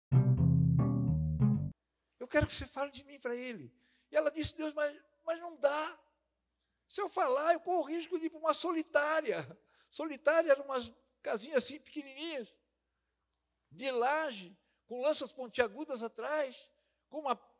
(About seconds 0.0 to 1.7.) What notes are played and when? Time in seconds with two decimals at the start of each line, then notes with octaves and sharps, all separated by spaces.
0.12 C2 B2 E3 G3
0.37 E2 C3
0.79 D#2 B2 G3 C#4
1.07 D#2
1.40 C2 G#3
1.54 G1